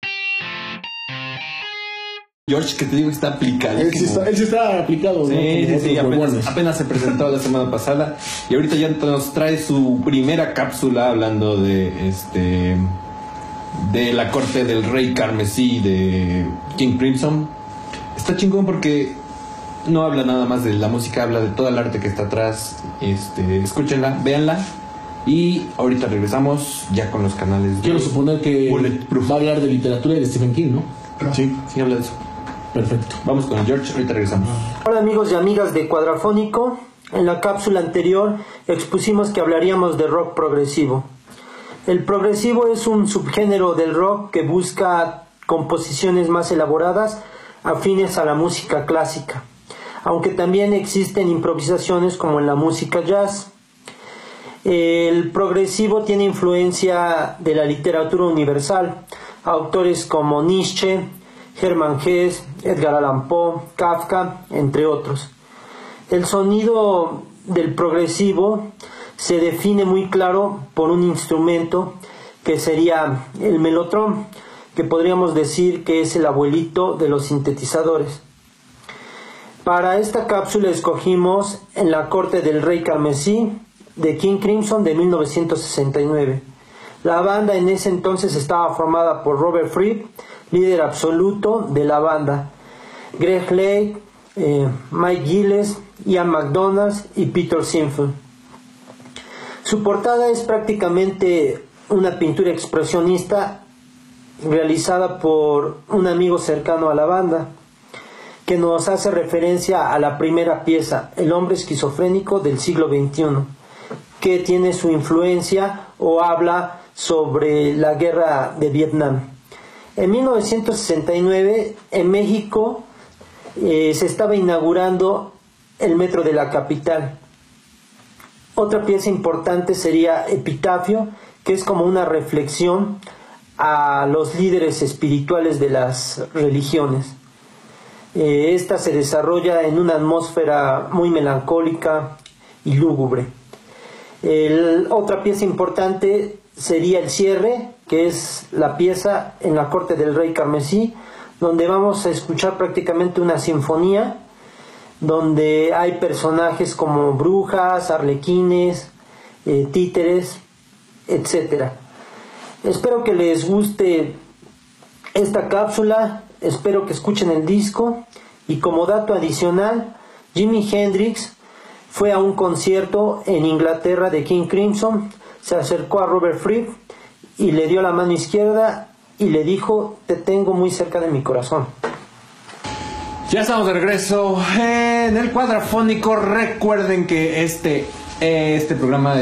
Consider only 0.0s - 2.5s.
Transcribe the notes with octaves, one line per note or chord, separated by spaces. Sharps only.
G4
F3 A3
A#5
C3
G5 A#5
G#4 G#5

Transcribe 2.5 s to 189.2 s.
George, que te digo que está aplicado. Él sí está, él sí está aplicado, ¿no? Sí, sí, apenas, apenas se presentó la semana pasada y ahorita ya nos trae su primera cápsula hablando de este de la corte del rey carmesí de King Crimson. Está chingón porque no habla nada más de la música, habla de todo el arte que está atrás. Este, escúchenla, véanla y ahorita regresamos ya con los canales. de- Quiero suponer que Bulletproof. va a hablar de literatura y de Stephen King, ¿no? Sí, sí habla de eso. Perfecto. Vamos con George, ahorita regresamos. Hola amigos y amigas de Cuadrafónico. En la cápsula anterior expusimos que hablaríamos de rock progresivo. El progresivo es un subgénero del rock que busca composiciones más elaboradas afines a la música clásica, aunque también existen improvisaciones como en la música jazz. El progresivo tiene influencia de la literatura universal, autores como Nietzsche, Hermann Hesse, Edgar Allan Poe, Kafka, entre otros. El sonido del progresivo se define muy claro por un instrumento que sería el melotron, que podríamos decir que es el abuelito de los sintetizadores. Para esta cápsula escogimos En la corte del rey carmesí de King Crimson de 1969. La banda en ese entonces estaba formada por Robert Fripp, líder absoluto de la banda, Greg Lake, eh, Mike Gilles, Ian McDonald y Peter Sinfield. Su portada es prácticamente una pintura expresionista realizada por un amigo cercano a la banda que nos hace referencia a la primera pieza, El hombre esquizofrénico del siglo XXI, que tiene su influencia o habla sobre la guerra de Vietnam. En 1969, en México, eh, se estaba inaugurando el metro de la capital. Otra pieza importante sería Epitafio, que es como una reflexión a los líderes espirituales de las religiones. Eh, esta se desarrolla en una atmósfera muy melancólica y lúgubre. El- otra pieza importante sería el cierre, que es la pieza en la corte del rey carmesí, donde vamos a escuchar prácticamente una sinfonía, donde hay personajes como brujas, arlequines, eh, títeres, etc. Espero que les guste esta cápsula, espero que escuchen el disco y como dato adicional, Jimi Hendrix fue a un concierto en Inglaterra de King Crimson, se acercó a Robert Fripp y le dio la mano izquierda y le dijo, te tengo muy cerca de mi corazón. Ya estamos de regreso en el cuadrafónico. Recuerden que este, este programa